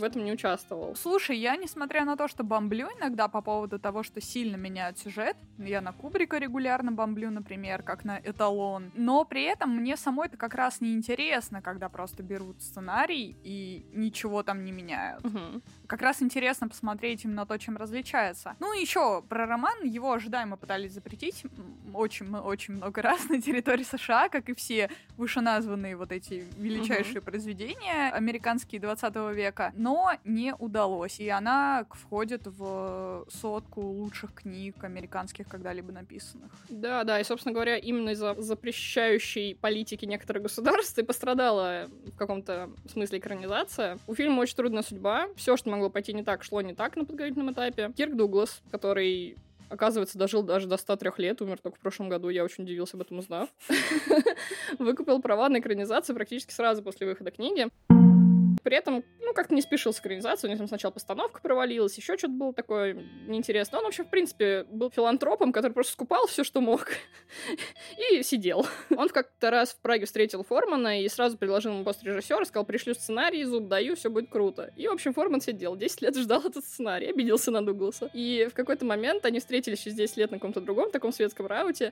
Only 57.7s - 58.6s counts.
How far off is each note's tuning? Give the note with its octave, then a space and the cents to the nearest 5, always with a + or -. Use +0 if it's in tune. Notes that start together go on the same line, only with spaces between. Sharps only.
F3 +40 A#3 +0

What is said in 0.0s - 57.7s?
в этом не участвовал. Слушай, я, несмотря на то, что бомблю иногда по поводу того, что сильно меняют сюжет, я на Кубрика регулярно бомблю, например, как на эталон, но при этом мне самой это как раз не интересно, когда просто берут сценарий и ничего там не меняют. Мгм. Как раз интересно посмотреть именно то, чем различается. Ну и еще про роман, его ожидаемо пытались запретить очень, очень много раз на территории США, как и все вышеназванные вот эти величайшие произведения американские 20 века, но не удалось. И она входит в сотку лучших книг американских когда-либо написанных. Да, да, и, собственно говоря, именно из-за запрещающей политики некоторых государств и пострадала в каком-то смысле экранизация. У фильма очень трудная судьба. Все, что могло пойти не так, шло не так на подготовительном этапе. Кирк Дуглас, который Оказывается, дожил даже до 103 лет, умер только в прошлом году, я очень удивился об этом узнав. Выкупил права на экранизацию практически сразу после выхода книги.